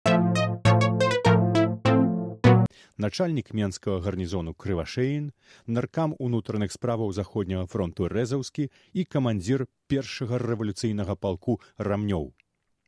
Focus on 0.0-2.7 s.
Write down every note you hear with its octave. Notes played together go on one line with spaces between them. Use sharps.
A2 F3 E5
D#5
A2 F3 C#5
C#5
C5
B4
A2 F3 A#4
E4
A2 F3 C4
A#2 F#3 B3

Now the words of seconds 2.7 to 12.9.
Начальнік менскага гарнізону крывашеін, наркам унутраных справаў заходняга фронту рэзаўскі і камандзір першага рэвалюцыйнага палку рамнёў.